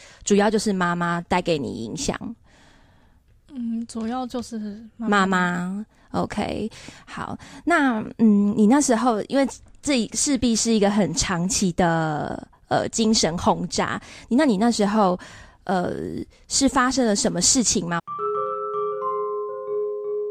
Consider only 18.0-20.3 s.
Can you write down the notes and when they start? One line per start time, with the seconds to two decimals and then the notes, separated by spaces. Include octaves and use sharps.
18.08 D6
18.19 G#4 E6
18.34 C5 D6
18.46 E6
18.56 G#4
18.74 G#4 D6
18.92 C5
19.02 C6
19.11 G#4
19.29 G#4
19.49 C5
19.67 G#4
19.85 C5
20.04 G#4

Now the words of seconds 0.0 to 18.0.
主要就是妈妈带给你影响？嗯，主要就是妈妈。OK，好，那嗯，你那时候因为这势必是一个很长期的呃精神轰炸，你那你那时候呃是发生了什么事情吗？